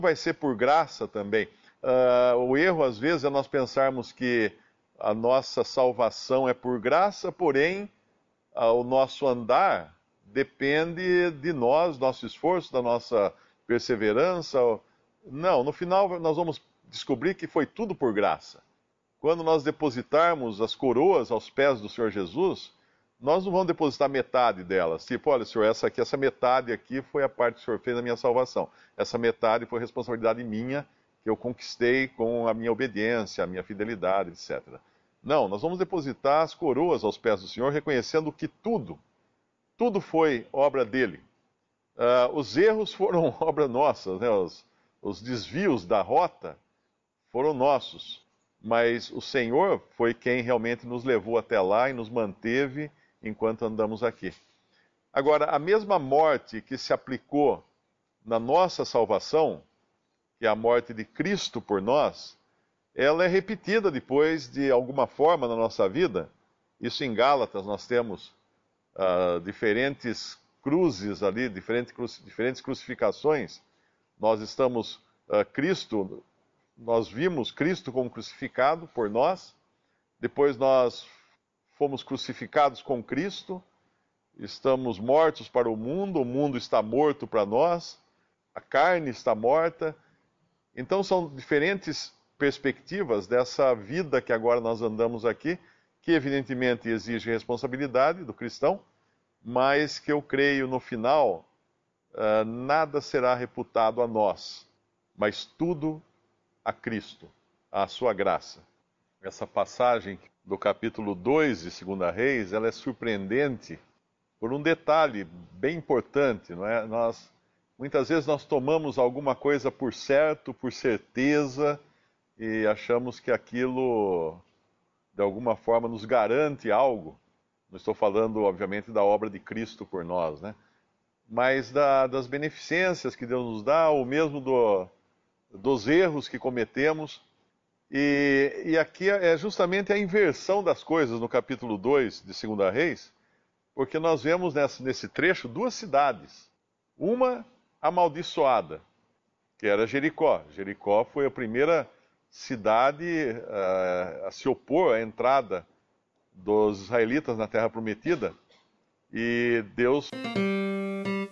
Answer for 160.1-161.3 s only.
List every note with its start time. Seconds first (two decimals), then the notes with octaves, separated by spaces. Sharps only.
160.12 C4
160.24 A#3
160.36 G3
161.05 G3